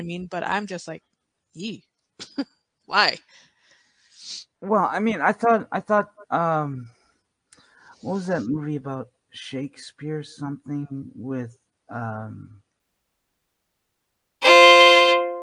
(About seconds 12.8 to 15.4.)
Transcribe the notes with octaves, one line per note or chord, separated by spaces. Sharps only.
F4 C5